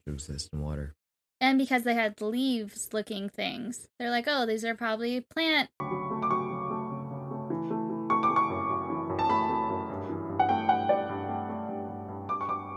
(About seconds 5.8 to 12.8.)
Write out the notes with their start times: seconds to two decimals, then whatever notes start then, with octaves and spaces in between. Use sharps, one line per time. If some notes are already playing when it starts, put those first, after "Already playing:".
Already playing: D2 C#3 F#3 B5 C#6 D6
5.91 F#3
6.11 A3
6.22 D6
6.31 F#3 C#6
6.50 F#3
6.70 A3
6.91 C#3
7.11 C#3
7.31 A3
7.50 E3
7.70 A3
7.90 E3
8.10 A3 C#6
8.23 D6
8.30 A3
8.36 C#6
8.50 F#2
8.70 F#2
8.90 E3
9.09 F#2
9.19 A5
9.29 A3 B5
9.49 A3
9.70 F#2
9.90 G2
10.09 E3
10.29 G2
10.39 F#5
10.49 A3 G5
10.69 G2 F#5
10.89 G2 D5
11.09 G2
11.29 A3
11.49 A3
11.69 G2
11.89 G2
12.09 G2
12.28 G2 D6
12.41 C#6
12.48 G2 D6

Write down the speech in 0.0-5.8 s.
to exist in water. and because they had leaves looking things. They're like, oh, these are probably plant